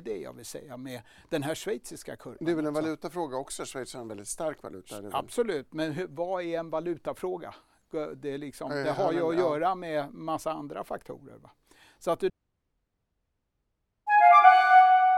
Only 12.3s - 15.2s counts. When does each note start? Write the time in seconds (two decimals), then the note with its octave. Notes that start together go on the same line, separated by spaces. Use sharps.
14.09 G#5
14.20 F5
14.32 D6
14.44 F#5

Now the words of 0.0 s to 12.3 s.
är det jag vill säga med den här schweiziska kurvan. Det är väl en valutafråga också? Schweiz har en väldigt stark valuta. Absolut, men hur, vad är en valutafråga? Det, liksom, det har ju att göra med massa andra faktorer. Va? Så att ur